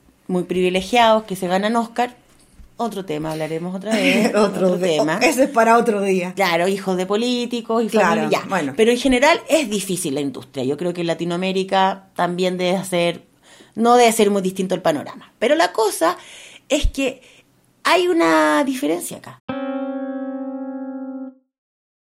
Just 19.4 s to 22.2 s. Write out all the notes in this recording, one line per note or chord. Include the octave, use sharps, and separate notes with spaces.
C4 C#4